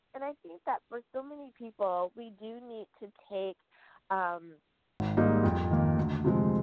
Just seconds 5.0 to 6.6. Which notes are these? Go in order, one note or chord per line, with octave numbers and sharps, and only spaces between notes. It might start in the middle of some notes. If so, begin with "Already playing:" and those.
Already playing: G#1
G#2 G3 A#3 D#4
F2
D#3 A#3
D2
C3 F3 G#3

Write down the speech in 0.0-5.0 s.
And I think that for so many people, we do need to take. um